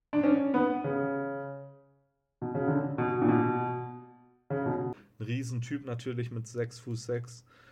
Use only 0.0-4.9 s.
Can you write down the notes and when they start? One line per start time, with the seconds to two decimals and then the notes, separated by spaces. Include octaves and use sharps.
0.13 D4
0.24 C#4
0.54 B3
0.84 C#3
2.42 B2
2.55 C#3
2.68 D3
2.98 B2
3.22 A#2
3.28 B2
4.50 C#3
4.66 B2